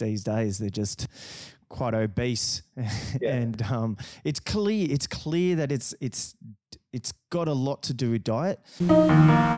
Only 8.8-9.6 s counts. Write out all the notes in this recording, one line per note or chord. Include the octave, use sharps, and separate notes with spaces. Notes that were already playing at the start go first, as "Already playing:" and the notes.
Already playing: F3
D#4
D#2
A#3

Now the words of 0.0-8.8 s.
these days, they're just quite obese, yeah. and um, it's clear it's clear that it's it's it's got a lot to do with diet.